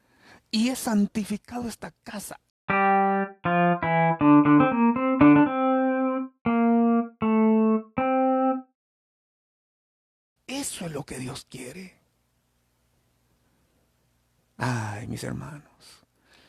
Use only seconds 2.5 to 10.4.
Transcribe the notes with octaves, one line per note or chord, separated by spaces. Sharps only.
G3 G4
F3 F4
E3 E4
D3 D4
D3 D4
C4
A#3
C4
D3 D4
D4
C4
A#3
A3
C4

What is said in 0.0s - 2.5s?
Y he santificado esta casa.